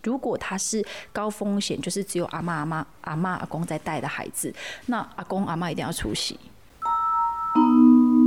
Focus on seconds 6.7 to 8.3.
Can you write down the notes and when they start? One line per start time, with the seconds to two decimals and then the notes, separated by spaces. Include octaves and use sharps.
6.82 A#5 E6
7.55 B3 D#4